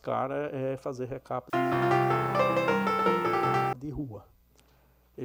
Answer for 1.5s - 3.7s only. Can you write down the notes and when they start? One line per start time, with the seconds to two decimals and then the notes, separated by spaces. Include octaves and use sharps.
1.53 C3 F4
1.72 C2 F4
1.82 F4
1.91 C2 G4
2.10 E2 A4
2.29 G3
2.35 D5
2.39 C5
2.49 E3
2.57 C5
2.68 G2 A#4
2.87 G2 A4
2.99 A4
3.06 F3 A#4
3.25 A#2 A4
3.33 G4
3.43 C2 A4
3.54 G4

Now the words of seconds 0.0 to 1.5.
caras é fazer recap